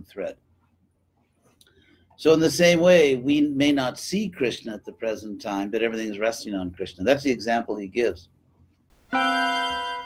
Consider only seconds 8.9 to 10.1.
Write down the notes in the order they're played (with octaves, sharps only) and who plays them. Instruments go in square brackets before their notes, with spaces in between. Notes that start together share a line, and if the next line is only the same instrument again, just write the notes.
[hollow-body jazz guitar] C4 G5 [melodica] B4 [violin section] F5 G6 [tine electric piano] E6 F#6